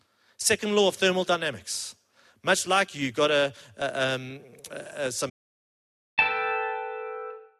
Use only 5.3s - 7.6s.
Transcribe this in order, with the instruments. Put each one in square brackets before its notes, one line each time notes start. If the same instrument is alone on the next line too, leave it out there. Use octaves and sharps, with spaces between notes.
[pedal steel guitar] A4 B4 G5 A5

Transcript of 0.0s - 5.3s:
Second law of thermodynamics. Much like you got a, a, um, a, some